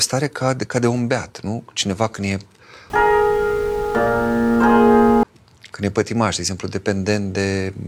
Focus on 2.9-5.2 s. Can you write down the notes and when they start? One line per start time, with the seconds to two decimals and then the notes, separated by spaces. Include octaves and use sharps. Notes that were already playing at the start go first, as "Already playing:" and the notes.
2.93 G#4 A#4
3.95 A#2
4.60 G#4 A#4 C5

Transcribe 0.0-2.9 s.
stare ca de, ca de un beat, nu? Cineva când e